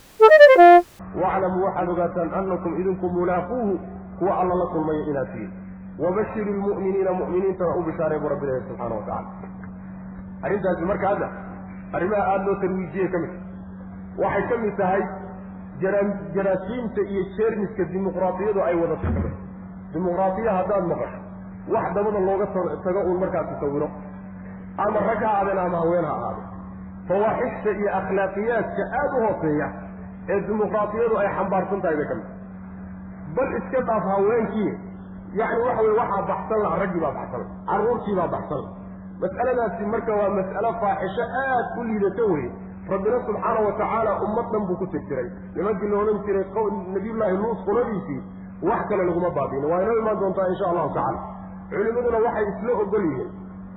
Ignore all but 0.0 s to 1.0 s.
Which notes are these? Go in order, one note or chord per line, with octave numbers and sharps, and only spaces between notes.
A4
D#5
D5
C5
F4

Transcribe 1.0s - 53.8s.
Waaclamuu waxaad ogaataan annakum idinku mulaaquuhu kuwa alla la kulmaya inaad tihiin wabashir lmu'miniina mu'miniintana u bishaaray buu rabbi ilahi subxaana wa tacala arrintaasi marka hadda arrimaha aada loo tarwiijiyey ka mid waxay ka mid tahay jaraasiimta iyo jeermiska dimuqraatiyadu ay wadato ka mid dimuqraatiya haddaad maqasho wax dabada looga tago uun markaas tasawiro ama rag ha aadeen ama haween ha ahaadeen fawaaxishta iyo akhlaaqiyaadka aada u hooseeya ee dimuqraatiyadu ay xambaarsan tahay bay ka mid bal iska dhaaf haweenkii yacni waxa weye waxaa baxsan la raggii baa baxsan carruurtii baa baxsan mas'aladaasi marka waa mas'alo faaxisho aad u liidato weye rabbina subxaana wa tacaala ummad dhan buu ku tirtiray. Nimankii la odhan jiray nabiyullaahi luus qoladiisii wax kale laguma baabiin waa inoo imaan doontaa insha allahu tacala culimmaduna waxay isla ogol yihiin